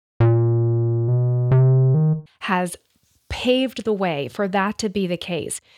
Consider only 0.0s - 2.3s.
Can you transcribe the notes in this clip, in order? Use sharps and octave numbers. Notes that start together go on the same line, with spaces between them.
A#2
B2
C3
D#3